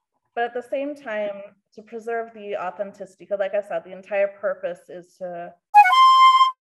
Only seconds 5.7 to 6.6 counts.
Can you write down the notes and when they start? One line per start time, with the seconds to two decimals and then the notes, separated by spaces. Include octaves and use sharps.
5.75 G#5
5.83 F#5
5.91 C6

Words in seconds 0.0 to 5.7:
but at the same time to preserve the authenticity. Because, like I said, the entire purpose is to